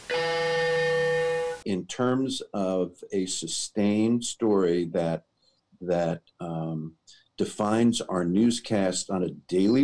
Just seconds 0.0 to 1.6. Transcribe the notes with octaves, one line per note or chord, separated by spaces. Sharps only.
B4 G#5